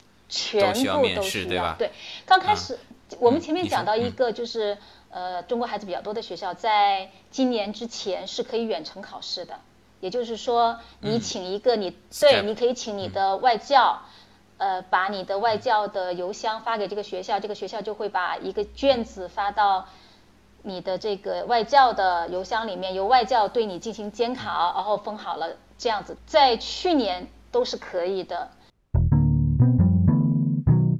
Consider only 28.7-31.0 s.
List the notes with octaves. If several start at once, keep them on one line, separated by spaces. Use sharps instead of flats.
E1
D1 D3 A#3
B2 B3 C4
F#2 F3 G3
D3 E3 A3 B3
B2 D#3 F3 F#3